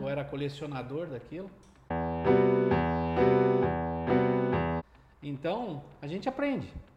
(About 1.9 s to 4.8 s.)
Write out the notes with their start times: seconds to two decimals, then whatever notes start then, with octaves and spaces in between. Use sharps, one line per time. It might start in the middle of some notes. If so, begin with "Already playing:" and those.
Already playing: E2
2.24 C3 G3 B3 F#4
2.71 E2
3.16 C3 G3 B3 F#4
3.62 E2
4.07 C3 G3 B3 F#4
4.52 E2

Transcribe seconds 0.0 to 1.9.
eu era colecionador daquilo.